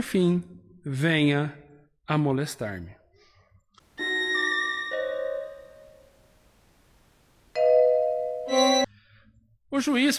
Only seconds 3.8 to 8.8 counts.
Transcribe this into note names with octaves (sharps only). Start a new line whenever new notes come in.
D#4 F#4 A#6
D6
C5 C#5 D#5
B4 D#5 F5
C4 C#5 B6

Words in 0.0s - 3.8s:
fim venha a molestar-me.